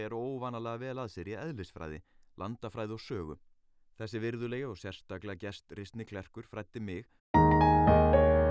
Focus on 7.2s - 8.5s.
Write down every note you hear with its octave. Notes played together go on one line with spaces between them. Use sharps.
D#2 D#3 G#3 A#5
A#5
G#5
D#2 D#3 G#3 D#5
C#5